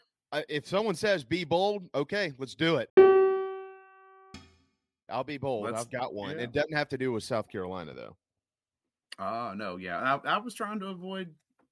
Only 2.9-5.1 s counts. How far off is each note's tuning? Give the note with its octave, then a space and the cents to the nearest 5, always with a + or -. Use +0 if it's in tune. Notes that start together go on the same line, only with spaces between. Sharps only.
G4 -40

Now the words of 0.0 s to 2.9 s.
if someone says be bold, okay, let's do it.